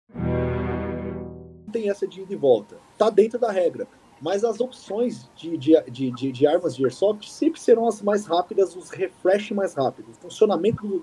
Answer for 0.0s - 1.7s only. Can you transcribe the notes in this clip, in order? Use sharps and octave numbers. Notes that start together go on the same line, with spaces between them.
E2 B2 G3